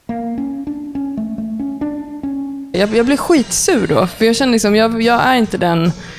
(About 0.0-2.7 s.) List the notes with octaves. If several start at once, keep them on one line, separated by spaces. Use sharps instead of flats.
A#3
C#4
D4
C#4
A3
A3
C#4
D4
C#4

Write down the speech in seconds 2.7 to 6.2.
Jag, jag blir skitsur då, för jag känner liksom, jag, jag, är inte den,